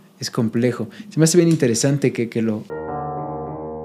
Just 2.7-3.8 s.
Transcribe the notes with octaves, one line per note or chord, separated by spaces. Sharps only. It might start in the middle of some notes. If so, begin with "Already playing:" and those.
Already playing: D#2 A#4
D3
D#2
D#2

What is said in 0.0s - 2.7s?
es complejo. Se me hace bien interesante que, que, lo...